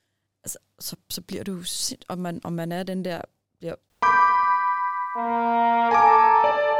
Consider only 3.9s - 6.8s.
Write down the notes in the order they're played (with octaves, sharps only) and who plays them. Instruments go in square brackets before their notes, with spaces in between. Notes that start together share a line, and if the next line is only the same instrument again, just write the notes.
[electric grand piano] B5 D6 G6
[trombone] A#3
[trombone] A4 [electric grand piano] G#5 A#5 D6
[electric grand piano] D5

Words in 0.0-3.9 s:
Altså, så, så bliver du sind, om man, om man er den der, bliver